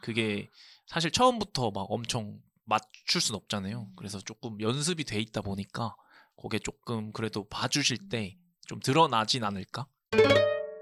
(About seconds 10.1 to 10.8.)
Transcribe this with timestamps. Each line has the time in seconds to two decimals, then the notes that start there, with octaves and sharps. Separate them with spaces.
10.13 A3
10.18 A4
10.24 C#4
10.30 C#5
10.35 D#5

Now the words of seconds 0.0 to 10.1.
그게 사실 처음부터 막 엄청 맞출 순 없잖아요. 음. 그래서 조금 연습이 돼 있다 보니까 그게 조금 그래도 봐주실 때 좀 드러나진 않을까?